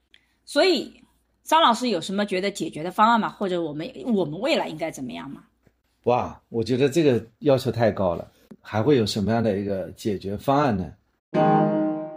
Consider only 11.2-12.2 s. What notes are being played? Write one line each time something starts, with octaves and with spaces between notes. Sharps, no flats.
D#3 F3 G#3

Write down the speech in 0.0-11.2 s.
所以张老师有什么觉得解决的方案吗？或者我们我们未来应该怎么样吗？哇，我觉得这个要求太高了，还会有什么样的一个解决方案呢？